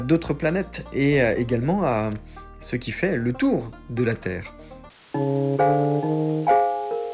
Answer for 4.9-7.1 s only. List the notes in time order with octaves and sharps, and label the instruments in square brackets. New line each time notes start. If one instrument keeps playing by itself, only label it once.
[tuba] C#3 [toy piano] D#4
[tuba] D3 [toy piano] G#4 C5 F5 G#5
[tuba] D#3 [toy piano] D#4
[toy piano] G#4 C5 F5 G#5
A#4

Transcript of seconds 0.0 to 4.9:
d'autres planètes et euh, également à ce qui fait le tour de la Terre.